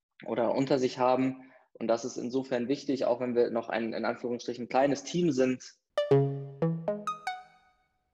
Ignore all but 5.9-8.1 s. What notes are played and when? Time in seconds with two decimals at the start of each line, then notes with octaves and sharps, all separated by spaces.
5.98 D5
6.11 C#3
6.62 E3
6.88 G#3
7.07 D#6
7.27 F#5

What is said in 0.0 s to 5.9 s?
oder unter sich haben. Und das ist insofern wichtig, auch wenn wir noch ein in Anführungsstrichen kleines Team sind,